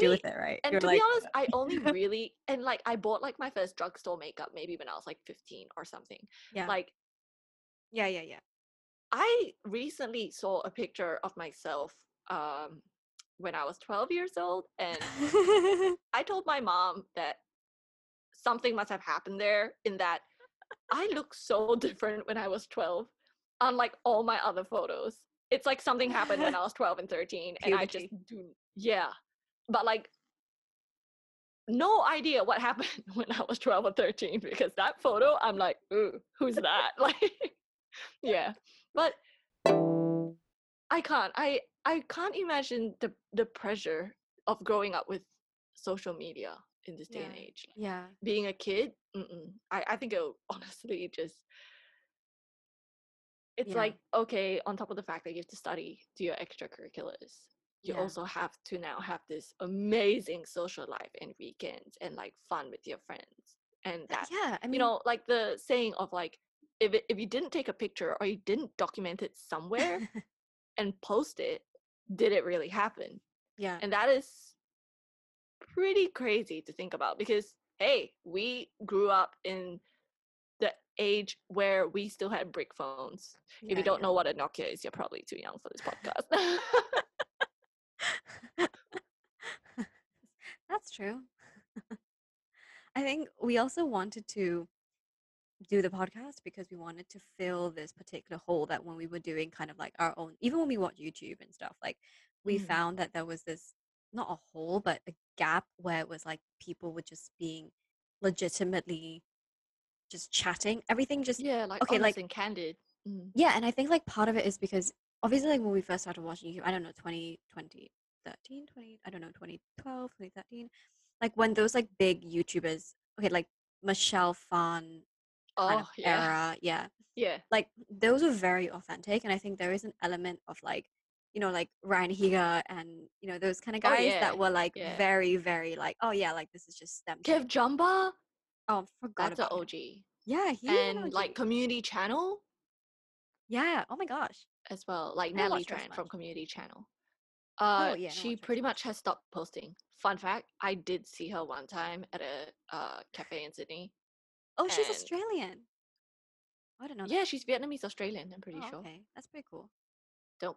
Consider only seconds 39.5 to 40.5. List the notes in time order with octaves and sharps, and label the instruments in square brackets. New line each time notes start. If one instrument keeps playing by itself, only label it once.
[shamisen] D3 G3 E5 [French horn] E3